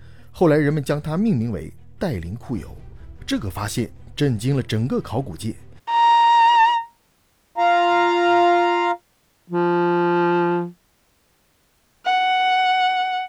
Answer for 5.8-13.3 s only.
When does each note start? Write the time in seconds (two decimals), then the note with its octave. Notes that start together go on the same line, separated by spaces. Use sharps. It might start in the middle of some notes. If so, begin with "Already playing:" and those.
5.91 A#5
7.58 F4 F5 A#5
9.50 F3
12.06 F#5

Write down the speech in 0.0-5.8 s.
后来人们将它命名为戴林库尤。这个发现震惊了整个考古界，